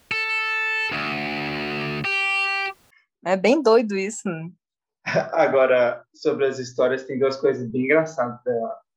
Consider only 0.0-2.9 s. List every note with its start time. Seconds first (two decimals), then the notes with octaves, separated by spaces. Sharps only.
0.12 A4
0.92 D2
2.05 G4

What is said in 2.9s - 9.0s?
É bem doido isso, né? Agora, sobre as histórias, tem duas coisas bem engraçadas da-